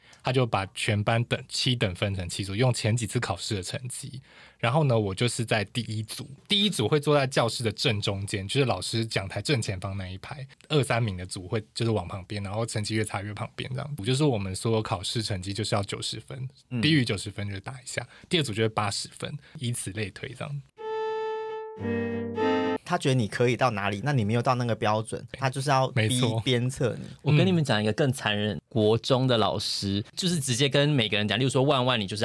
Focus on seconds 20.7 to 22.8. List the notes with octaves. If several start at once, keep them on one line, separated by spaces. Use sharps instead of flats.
A4
G2 A#3
C4 D#4 A4